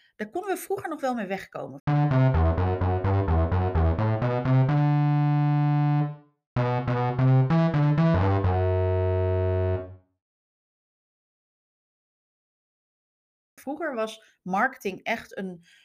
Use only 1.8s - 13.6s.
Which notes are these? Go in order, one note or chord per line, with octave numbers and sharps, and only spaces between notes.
D3
C3
E2
F#2
F#2
G2
E2
F#2
E2
A2
B2
C3
D3
B2
B2
C3
E3
D3
E3
F#2
G2
F#2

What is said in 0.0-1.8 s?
Daar konden we vroeger nog wel mee wegkomen.